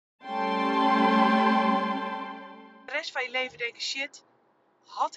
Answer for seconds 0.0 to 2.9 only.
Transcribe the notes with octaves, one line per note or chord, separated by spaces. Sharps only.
G3 A3 C#4 G5 A5 C6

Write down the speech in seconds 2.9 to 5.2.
rest van je leven denken, shit, had